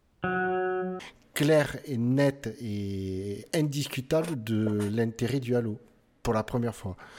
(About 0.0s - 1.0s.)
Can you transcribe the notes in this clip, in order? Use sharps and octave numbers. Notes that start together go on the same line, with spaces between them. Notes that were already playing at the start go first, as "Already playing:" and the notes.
F#3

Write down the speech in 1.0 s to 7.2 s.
claire et nette et indiscutable de l'intérêt du Halo pour la première fois.